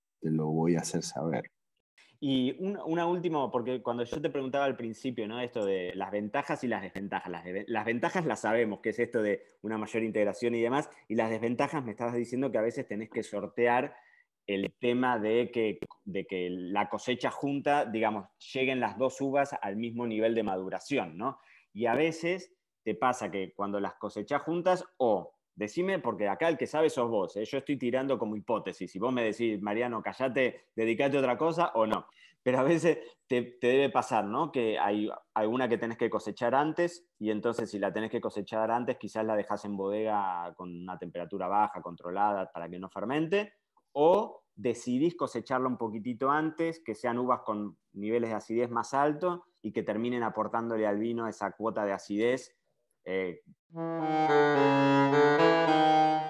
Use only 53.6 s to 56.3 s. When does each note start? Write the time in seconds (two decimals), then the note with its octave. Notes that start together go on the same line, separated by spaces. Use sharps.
53.73 E3
54.00 D#3
54.28 D3
54.55 C#3
55.11 D3
55.38 E3
55.67 D#3